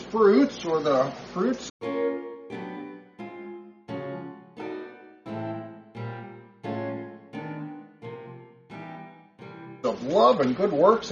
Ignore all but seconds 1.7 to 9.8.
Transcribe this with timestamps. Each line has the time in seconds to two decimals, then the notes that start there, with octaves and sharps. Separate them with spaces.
1.81 A#3 C#4 F4 A#4 C#5
2.50 F#3 B3 D4 G4
3.19 G#3 C4 F4
3.88 C#3 F3 G#3 C#4 F#4
4.57 B3 D#4 F#4 A4 D5
5.26 A2 E3 G#3 C4 E4
5.95 A#2 G3 C4
6.63 A2 F3 G#3 C#4 F4
7.33 D#3 G#3 B3 D4
8.02 C3 F3 A#3
8.70 E3 G3 B3 D#4 G4
9.39 C3 E3 G3